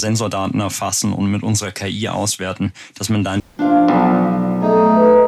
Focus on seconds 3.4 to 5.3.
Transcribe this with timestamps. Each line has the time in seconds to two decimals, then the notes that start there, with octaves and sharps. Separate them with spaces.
3.59 F3 D4 F4 F5
3.88 B1 D5
4.62 A3 D#4 G#4
4.96 B4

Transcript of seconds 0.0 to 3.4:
Sensordaten erfassen und mit unserer KI auswerten, dass man dann